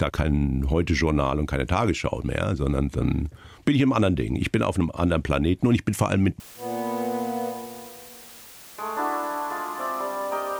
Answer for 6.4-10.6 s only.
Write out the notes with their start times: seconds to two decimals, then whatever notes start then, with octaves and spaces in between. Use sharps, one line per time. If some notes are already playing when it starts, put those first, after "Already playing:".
6.56 A#2 B3
8.78 G#3 A3
8.96 D4 E4 F#4
9.50 G#3 F4
9.78 C4 D5 E5
10.00 G3
10.31 G4 A#4 D#5 G5